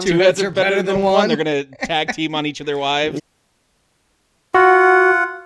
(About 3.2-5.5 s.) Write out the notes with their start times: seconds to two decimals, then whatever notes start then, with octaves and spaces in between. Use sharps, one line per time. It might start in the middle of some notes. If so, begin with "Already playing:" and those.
4.55 F4 F#4 F#5